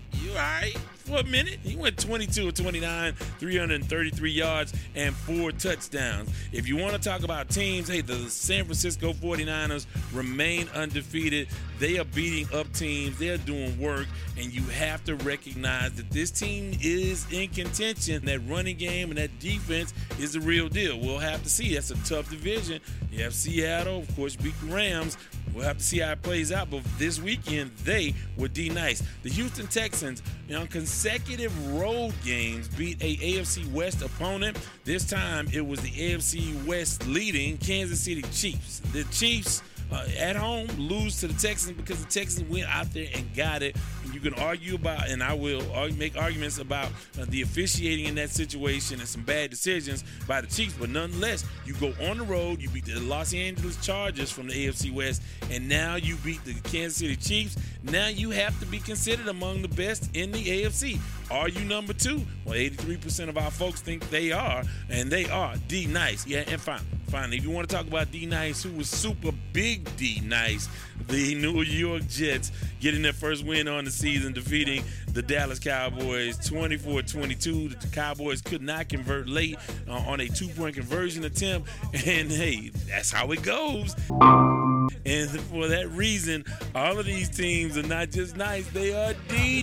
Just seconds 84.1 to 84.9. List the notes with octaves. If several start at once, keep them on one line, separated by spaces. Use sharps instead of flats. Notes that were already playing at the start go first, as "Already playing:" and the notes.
Already playing: C2
C3 C6 D6
C3